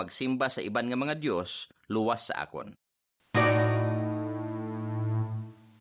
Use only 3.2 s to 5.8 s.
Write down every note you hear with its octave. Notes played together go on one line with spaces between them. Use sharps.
A2 D#4 F#4 D5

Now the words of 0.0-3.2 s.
magsimba sa iban nga mga Dios luwas sa akon.